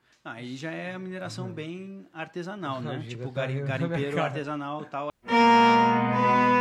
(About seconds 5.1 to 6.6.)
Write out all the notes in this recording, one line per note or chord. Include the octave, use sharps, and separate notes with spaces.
B2 G#3 A#3 B3 A#4
B3 B4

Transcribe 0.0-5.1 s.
Aí já é a mineração bem artesanal, né? Uhum. Giga tipo, tá gari- rindo na minha garimpeiro artesanal e tal.